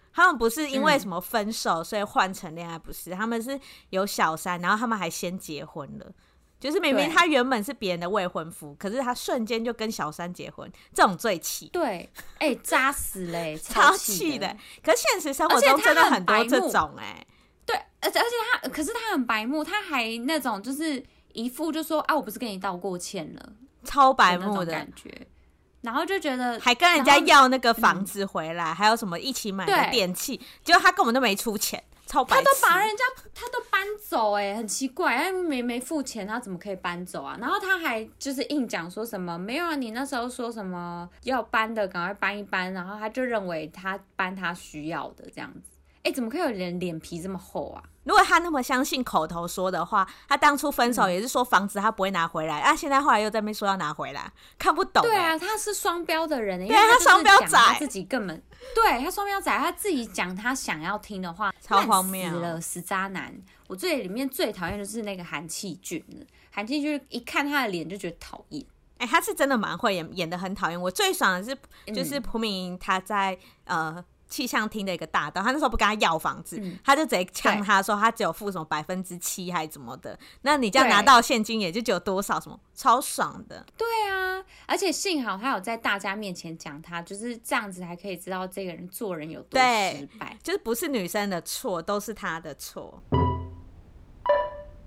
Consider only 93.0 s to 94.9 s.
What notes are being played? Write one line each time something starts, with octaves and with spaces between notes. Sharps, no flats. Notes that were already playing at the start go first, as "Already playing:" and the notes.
F2 C3 B5
D5 B5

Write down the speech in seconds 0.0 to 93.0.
他们不是因为什么分手，所以换成恋爱，不是，他们是有小三，然后他们还先结婚了，就是明明他原本是别人的未婚夫，可是他瞬间就跟小三结婚，这种最气。对，哎、欸，渣死嘞， 超气的。可是现实生活中真的很多这种、欸，哎，对，而且而且他，可是他很白目，他还那种就是一副就说啊，我不是跟你道过歉了，超白目的。感觉，然后就觉得还跟人家要那个房子回来，还有什么一起买的电器，结果他根本都没出钱超。他都把人家他都搬走哎、欸，很奇怪，他没没付钱，他怎么可以搬走啊？然后他还就是硬讲说什么没有啊，你那时候说什么要搬的，赶快搬一搬，然后他就认为他搬他需要的这样子。哎，怎么可以有人脸皮这么厚啊？如果他那么相信口头说的话，他当初分手也是说房子他不会拿回来，嗯、啊，现在后来又在那边说要拿回来，看不懂、欸。对啊，他是双标的人，对啊，他双标仔，他自己根本对他双标仔，他自己讲他想要听的话，超荒谬死了，死渣男！我最里面最讨厌的是那个韩气俊了，韩气俊一看他的脸就觉得讨厌。哎，他是真的蛮会演，演的很讨厌。我最爽的是就是朴敏他在、嗯、呃。气象厅的一个大盗，他那时候不跟他要房子，嗯、他就直接呛他说他只有付什么百分之七还是怎么的，那你这样拿到现金也就只有多少什么，超爽的。对啊，而且幸好他有在大家面前讲他，就是这样子还可以知道这个人做人有多失败，就是不是女生的错，都是他的错。